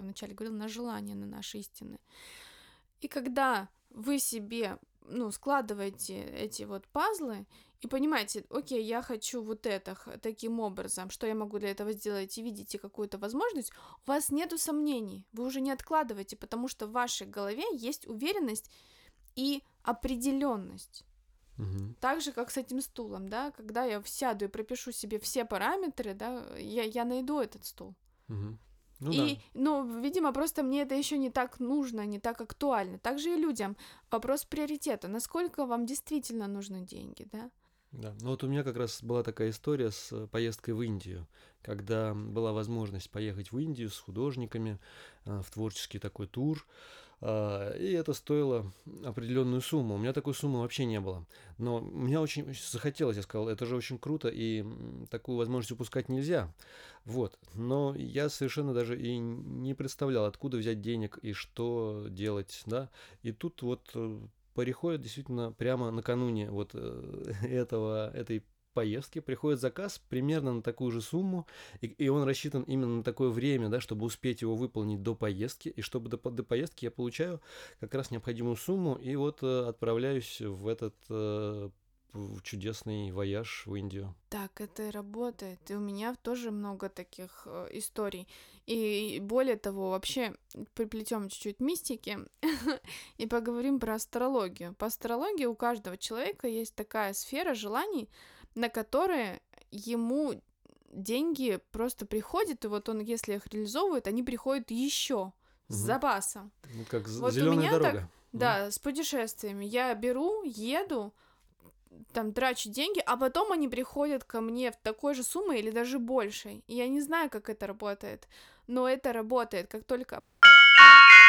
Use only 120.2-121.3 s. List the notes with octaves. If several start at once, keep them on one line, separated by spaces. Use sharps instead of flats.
F6 G#6 C#7 F#7
C#6 F#6 A#6 F7
F#6 C7 D#7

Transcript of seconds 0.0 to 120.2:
вначале говорила, на желание, на наши истины. И когда вы себе ну, складываете эти вот пазлы и понимаете, окей, я хочу вот это таким образом, что я могу для этого сделать, и видите какую-то возможность, у вас нету сомнений, вы уже не откладываете, потому что в вашей голове есть уверенность и определенность. Угу. Так же, как с этим стулом, да, когда я сяду и пропишу себе все параметры, да, я, я найду этот стул. Угу. Ну, и, да. ну, видимо, просто мне это еще не так нужно, не так актуально. Также и людям вопрос приоритета. Насколько вам действительно нужны деньги, да? Да, ну вот у меня как раз была такая история с поездкой в Индию, когда была возможность поехать в Индию с художниками э, в творческий такой тур, э, и это стоило определенную сумму. У меня такой суммы вообще не было, но мне очень захотелось, я сказал, это же очень круто, и такую возможность упускать нельзя. Вот, но я совершенно даже и не представлял, откуда взять денег и что делать, да, и тут вот э, приходит действительно прямо накануне вот э, этого, этой поездки приходит заказ примерно на такую же сумму, и, и он рассчитан именно на такое время, да, чтобы успеть его выполнить до поездки, и чтобы до, до поездки я получаю как раз необходимую сумму, и вот э, отправляюсь в этот э, чудесный вояж в Индию. Так, это и работает. И у меня тоже много таких э, историй. И более того, вообще приплетем чуть-чуть мистики и поговорим про астрологию. По астрологии у каждого человека есть такая сфера желаний, на которые ему деньги просто приходят, и вот он, если их реализовывает, они приходят еще с запасом. Ну, как вот зеленая дорога. Так, да, с путешествиями. Я беру, еду, там трачу деньги, а потом они приходят ко мне в такой же суммой или даже большей. И я не знаю, как это работает, но это работает, как только,